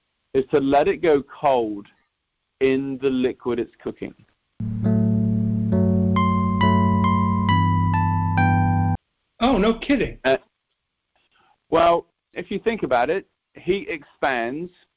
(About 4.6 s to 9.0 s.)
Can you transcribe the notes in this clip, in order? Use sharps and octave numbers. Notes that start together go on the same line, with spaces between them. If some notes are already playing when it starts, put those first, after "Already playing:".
Already playing: A2 F#3 A3
A2 F#3 A3
G2 F#3 A3
C6
G2 F#3 A3 B5
C6
G2 E3 B3 B5
A5
G2 E3 B3 G5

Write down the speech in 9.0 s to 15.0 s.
Oh, no kidding. Uh, well, if you think about it, heat expands,